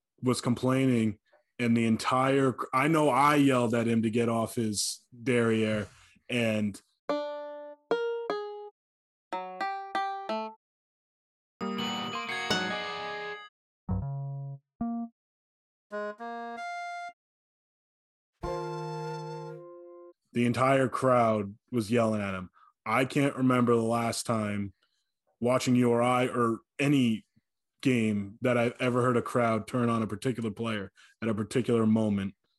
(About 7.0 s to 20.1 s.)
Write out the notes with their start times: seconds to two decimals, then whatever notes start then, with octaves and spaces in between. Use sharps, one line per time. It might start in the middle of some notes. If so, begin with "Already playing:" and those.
7.09 D4
7.91 A#4
8.30 G#4
9.33 F#3
9.61 G4
9.95 G4
10.29 A3
11.61 G3 A#3 D#6
11.78 A#2 E3 B3 F#7
12.13 A#3 C6 D#7
12.29 A#3 F#4 G#6 C7 C#7
12.50 G#2 F#3 D4 F#5
12.70 G#4 D5 D#5 G#5 D6
13.89 C2 G2 F#3
14.02 C#3
14.81 A#3
15.92 G#3
16.19 A#3
16.57 F5
18.43 D3 D#3 F4 A#4 C5 A5